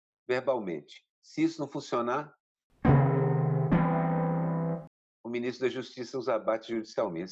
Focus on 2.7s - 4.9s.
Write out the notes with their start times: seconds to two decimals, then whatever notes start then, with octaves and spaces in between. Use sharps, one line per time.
2.85 C3 D#3 B3 C4
3.72 E3 G3 B3 C4